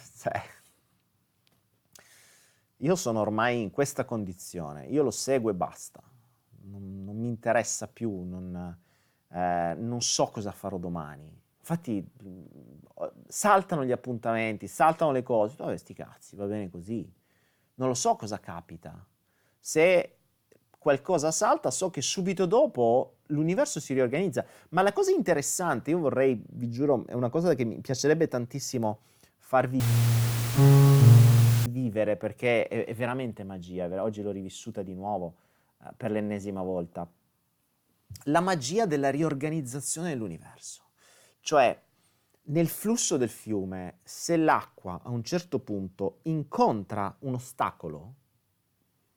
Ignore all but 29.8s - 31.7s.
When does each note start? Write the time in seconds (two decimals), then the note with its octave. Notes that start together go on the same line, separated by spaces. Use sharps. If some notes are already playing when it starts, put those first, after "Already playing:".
Already playing: A#2
30.56 C#3
30.99 A#2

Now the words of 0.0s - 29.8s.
Cioè, io sono ormai in questa condizione, io lo seguo e basta, non, non mi interessa più, non, eh, non, so cosa farò domani. Infatti saltano gli appuntamenti, saltano le cose, vabbè sti cazzi, va bene così. Non lo so cosa capita. Se qualcosa salta, so che subito dopo l'universo si riorganizza. Ma la cosa interessante, io vorrei, vi giuro, è una cosa che mi piacerebbe tantissimo farvi